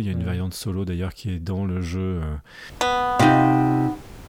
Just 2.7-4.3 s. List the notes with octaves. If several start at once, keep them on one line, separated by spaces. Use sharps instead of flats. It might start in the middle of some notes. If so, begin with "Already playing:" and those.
B3
C3 D#4 F4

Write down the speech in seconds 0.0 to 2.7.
Il y a une Ouais. variante solo d'ailleurs qui est dans le jeu euh,